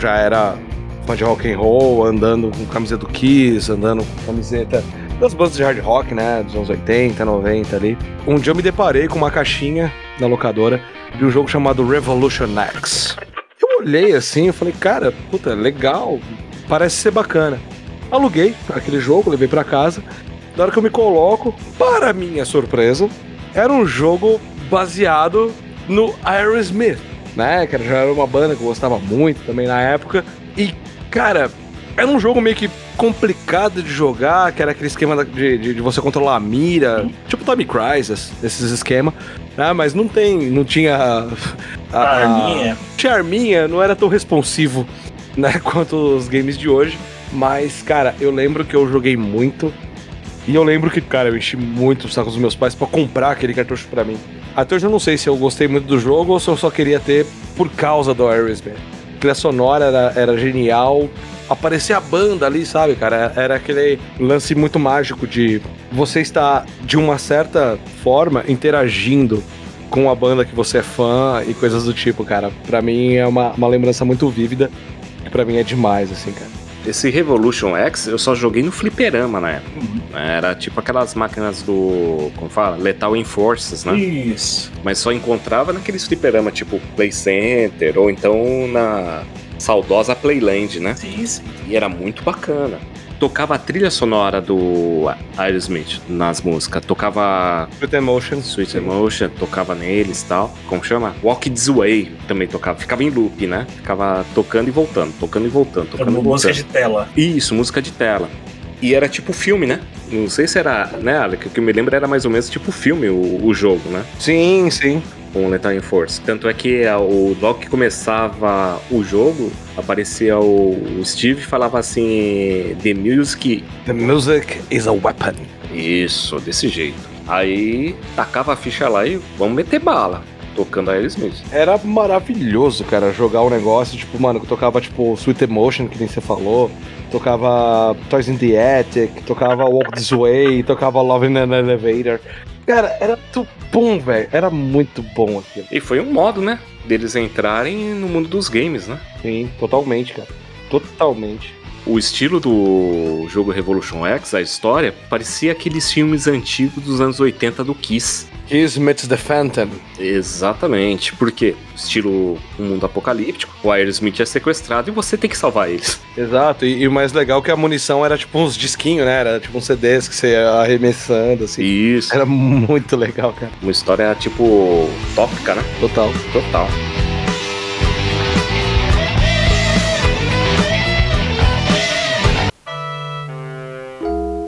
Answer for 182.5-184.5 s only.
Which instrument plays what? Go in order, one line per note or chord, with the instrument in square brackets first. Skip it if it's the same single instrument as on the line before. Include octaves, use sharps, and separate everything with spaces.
[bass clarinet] D3 [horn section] B4 D5 E5
[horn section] C3
[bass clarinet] C2 [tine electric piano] E4 G#4 F5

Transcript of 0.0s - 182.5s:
já era fã de rock and roll, andando com camiseta do Kiss, andando com camiseta das bandas de hard rock, né? Dos anos 80, 90 ali. Um dia eu me deparei com uma caixinha na locadora de um jogo chamado Revolution X. Eu olhei assim e falei, cara, puta, legal, parece ser bacana. Aluguei aquele jogo, levei pra casa. Na hora que eu me coloco, para minha surpresa, era um jogo baseado no Aerosmith, né? Que já era uma banda que eu gostava muito também na época. E, cara, era um jogo meio que complicado de jogar, que era aquele esquema de, de, de você controlar a mira, tipo Tommy Crisis, esses esquemas. Né? Mas não tem, não tinha. a- A a- arminha. tinha arminha, não era tão responsivo, né, quanto os games de hoje. Mas, cara, eu lembro que eu joguei muito. E eu lembro que, cara, eu enchi muito o saco dos meus pais pra comprar aquele cartucho pra mim. Até hoje eu não sei se eu gostei muito do jogo ou se eu só queria ter por causa do Aerosmith. A trilha sonora era, era genial. Aparecia a banda ali, sabe, cara? Era aquele lance muito mágico de você estar, de uma certa forma, interagindo com a banda que você é fã e coisas do tipo, cara. Pra mim é uma, uma lembrança muito vívida. Que pra mim é demais, assim, cara. Esse Revolution X eu só joguei no fliperama na época. Era tipo aquelas máquinas do. Como fala? Lethal Enforces, né? Isso. Mas só encontrava naqueles fliperama tipo Play Center ou então na saudosa Playland, né? Sim, sim. E era muito bacana. Tocava a trilha sonora do Aerosmith nas músicas. Tocava Sweet Emotion. Sweet Emotion, tocava neles e tal. Como chama? Walk This Way também tocava. Ficava em loop, né? Ficava tocando e voltando, tocando e voltando, Era tocando uma e voltando. música de tela. Isso, música de tela. E era tipo filme, né? Não sei se era, né, Alec? O que eu me lembro era mais ou menos tipo filme o, o jogo, né? Sim, sim. Com o Lethal Enforce. Tanto é que o logo que começava o jogo, aparecia o, o Steve e falava assim: The Music. The music is a weapon. Isso, desse jeito. Aí tacava a ficha lá e vamos meter bala. Tocando a Aerosmith. Era maravilhoso, cara, jogar o negócio, tipo, mano, que tocava, tipo, Sweet Emotion, que nem você falou, tocava Toys in the Attic, tocava Walk This Way, tocava Love in an Elevator. Cara, era muito bom, velho, era muito bom aquilo. E foi um modo, né? Deles entrarem no mundo dos games, né? Sim, totalmente, cara, totalmente. O estilo do jogo Revolution X, a história, parecia aqueles filmes antigos dos anos 80 do Kiss. Kiss meets the Phantom. Exatamente, porque estilo um mundo apocalíptico, o Aerosmith é sequestrado e você tem que salvar eles. Exato, e, e o mais legal é que a munição era tipo uns disquinhos, né? Era tipo uns CDs que você ia arremessando, assim. Isso. Era muito legal, cara. Uma história tipo tópica, né? Total. Total.